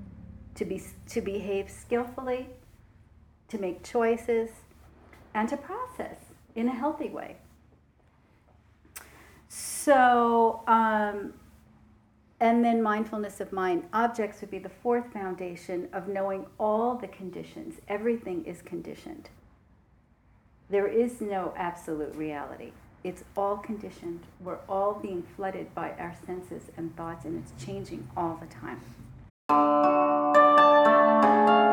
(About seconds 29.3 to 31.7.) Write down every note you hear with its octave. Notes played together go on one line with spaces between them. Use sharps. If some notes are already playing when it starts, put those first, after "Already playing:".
D3
F#4
D5
A5
A3
C#3
F5